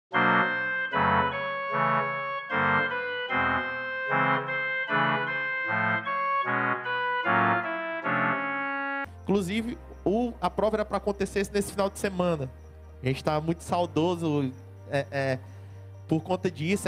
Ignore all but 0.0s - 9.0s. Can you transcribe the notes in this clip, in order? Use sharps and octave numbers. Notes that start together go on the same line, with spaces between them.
B2 F#3 A#3 D4 C5 C6
F2 C#3 F#3 A3 B4 B5
C#5 C#6
C#3 E3 A3
G2 D3 G3 A#3 C5 C6
B4 B5
E2 B2 G#3 C4 C5 C6
C#3 E3 G#3 C4
C5 C6
C#3 E3 A3 D4 B4 B5
C5 C6
A2 F3 A3
C#5 C#6
B2 G#3 C#4
B4 B5
A2 F#3 A#3 C#4 F4 F5
E4 E5
C3 F3 A3 C#4 D4 C#5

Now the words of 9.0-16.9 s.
Inclusive, o, a prova era para acontecer nesse final de semana. A gente está muito saudoso é, é, por conta disso.